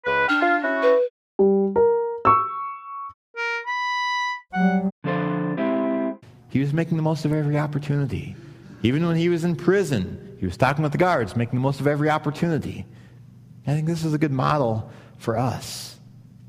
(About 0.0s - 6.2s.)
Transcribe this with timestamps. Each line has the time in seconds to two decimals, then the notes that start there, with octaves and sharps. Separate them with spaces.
0.05 C#2 B4
0.29 D4 G5 F6
0.41 F4
0.63 C#4 E4 F#4
0.82 B4
1.39 G3
1.76 A#4
2.25 C#6 E6
3.36 A#4
3.67 B5
4.53 F#3 G3 F#5
5.04 D3 F3 D4 A4 A#4 C5
5.57 G#3 C4 E4 G4